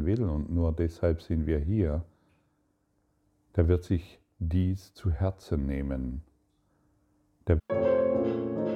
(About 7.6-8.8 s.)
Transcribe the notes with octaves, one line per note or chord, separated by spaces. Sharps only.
F2 C3 F3 A3 C#5
C5
C#5
A#2 A3 C#4 F4
F3 A3 D#4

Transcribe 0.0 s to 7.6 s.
will, und nur deshalb sind wir hier, der wird sich dies zu Herzen nehmen der